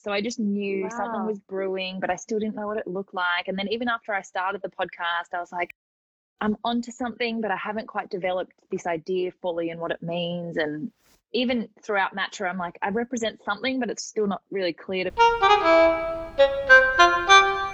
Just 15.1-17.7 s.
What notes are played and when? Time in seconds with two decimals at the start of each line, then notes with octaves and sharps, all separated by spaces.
15.19 A#4
15.42 G4
15.48 G#4
15.64 E4
16.39 C#4
16.69 C4
16.99 F4
17.29 G4